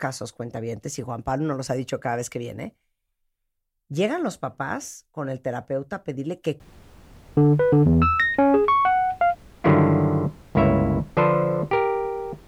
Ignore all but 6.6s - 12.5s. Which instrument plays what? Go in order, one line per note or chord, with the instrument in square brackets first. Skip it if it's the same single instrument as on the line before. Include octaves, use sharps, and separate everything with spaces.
[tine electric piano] D3
B4
D3
E2
E6
A#6
C#4
G#4
C#6
F#5
F5
[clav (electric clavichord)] G2 D3 D#3 F#3 E4 F4
G1 C#2 A#3 E4 C#5 E5
D3 F3 D4 A4 B4 C5
G4 A#4